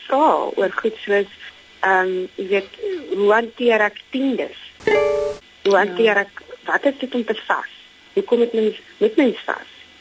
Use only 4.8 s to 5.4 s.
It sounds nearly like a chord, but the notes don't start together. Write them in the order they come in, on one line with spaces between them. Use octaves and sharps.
A4 G#4 D5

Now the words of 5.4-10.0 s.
Hoe hanteer ek wat is dit om te vas? Hoe kom dit mens met mens vas?